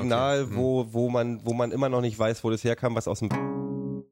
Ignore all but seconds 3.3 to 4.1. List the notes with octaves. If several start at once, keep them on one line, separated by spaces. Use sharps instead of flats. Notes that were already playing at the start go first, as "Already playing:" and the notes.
C2 C#3